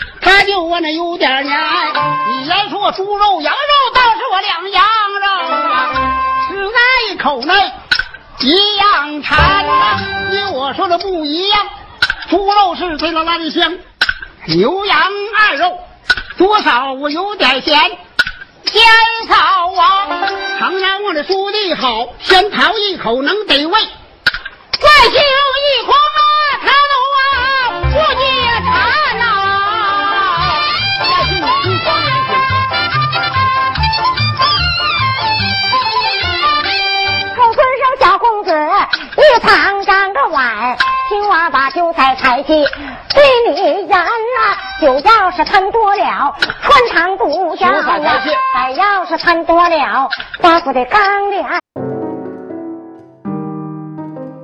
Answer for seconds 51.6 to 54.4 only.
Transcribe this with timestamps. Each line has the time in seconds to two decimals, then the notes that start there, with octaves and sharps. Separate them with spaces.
51.76 C3 F#3 A3 C4
51.92 E4
52.02 D#4
52.25 F#4
52.50 E4
53.25 D#3 G3
53.98 D#4
54.16 C4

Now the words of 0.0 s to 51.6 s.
他就我那有点黏，你言说猪肉羊肉倒是我两样肉啊，吃在口内一样馋呐。你我说的不一样，猪肉是最了烂香，牛羊二肉多少我有点咸，天草啊，常言我的书的好，先淘一口能得味，再就一对你言呐。酒要是贪多了，穿肠毒药啊；菜要是贪多了，寡妇的刚连